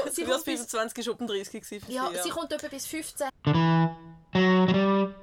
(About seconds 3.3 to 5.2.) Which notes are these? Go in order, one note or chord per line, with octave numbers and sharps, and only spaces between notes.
D3
E3
F#3
F#3
G3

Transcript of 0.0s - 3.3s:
sie, Du warst kommt bis, 25, ist oben 30 gewesen ja, sie. sie kommt etwa bis 15,